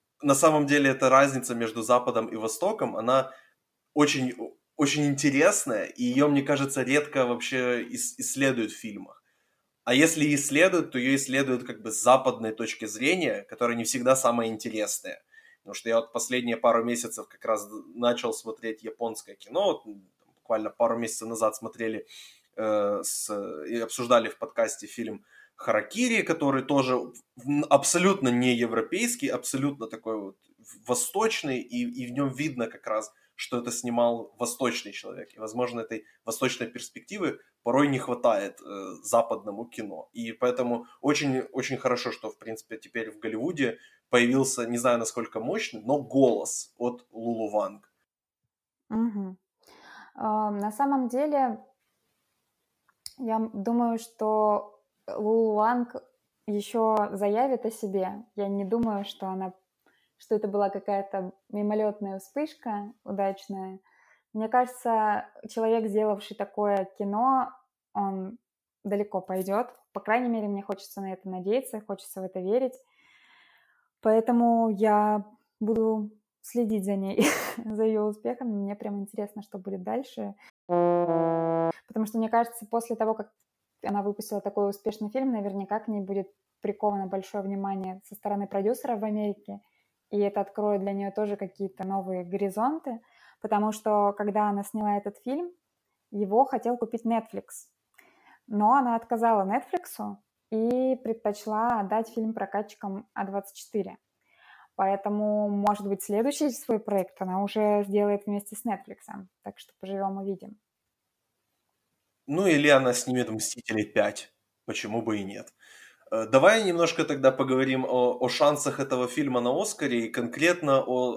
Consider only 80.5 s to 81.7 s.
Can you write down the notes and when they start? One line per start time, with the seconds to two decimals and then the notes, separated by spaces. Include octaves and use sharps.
80.70 F3
81.07 E3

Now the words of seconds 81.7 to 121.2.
Потому что, мне кажется, после того, как она выпустила такой успешный фильм, наверняка к ней будет приковано большое внимание со стороны продюсеров в Америке– и это откроет для нее тоже какие-то новые горизонты, потому что когда она сняла этот фильм, его хотел купить Netflix, но она отказала Netflix и предпочла отдать фильм прокатчикам А24. Поэтому, может быть, следующий свой проект она уже сделает вместе с Netflix. Так что поживем увидим. Ну, или она снимет «Мстителей 5». Почему бы и нет? Э, давай немножко тогда поговорим о, о шансах этого фильма на Оскаре и конкретно о,